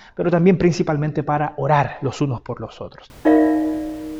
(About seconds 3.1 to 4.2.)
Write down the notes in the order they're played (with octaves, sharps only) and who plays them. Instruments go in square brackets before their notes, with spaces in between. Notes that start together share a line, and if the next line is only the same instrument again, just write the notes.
[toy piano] D#4 F4 A#4 D5 E5 F5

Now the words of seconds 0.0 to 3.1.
pero también principalmente para orar los unos por los otros.